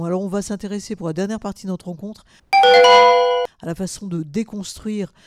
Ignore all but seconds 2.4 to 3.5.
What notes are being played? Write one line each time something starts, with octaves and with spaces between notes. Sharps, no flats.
G5
B4
F5
B5